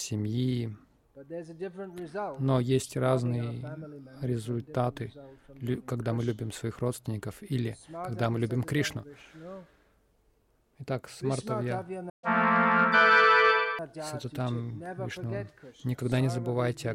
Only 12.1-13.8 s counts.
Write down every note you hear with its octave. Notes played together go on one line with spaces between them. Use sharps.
F3 A3 A#3
A4 B4 E5 D6 F#6 G6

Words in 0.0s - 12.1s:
семьи. Но есть разные результаты, когда мы любим своих родственников или когда мы любим Кришну. Итак, Смартавья